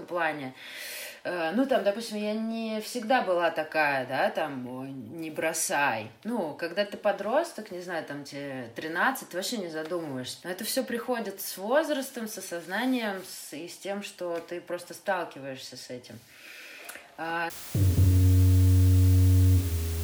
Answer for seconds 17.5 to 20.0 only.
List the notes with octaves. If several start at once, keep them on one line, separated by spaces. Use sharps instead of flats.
G2
F#2
E2
F#2
E2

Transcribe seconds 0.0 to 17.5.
плане. Э, ну, там, допустим, я не всегда была такая, да, там, не бросай. Ну, когда ты подросток, не знаю, там, тебе 13, ты вообще не задумываешься. Но это все приходит с возрастом, с осознанием с, и с тем, что ты просто сталкиваешься с этим. А,